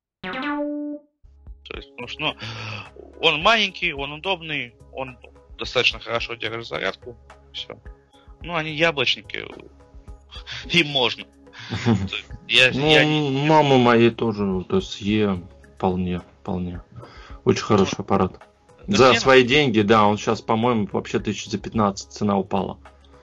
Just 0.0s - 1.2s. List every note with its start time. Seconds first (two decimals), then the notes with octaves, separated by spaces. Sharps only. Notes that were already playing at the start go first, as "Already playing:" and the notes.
0.24 F#3
0.33 C4
0.42 D4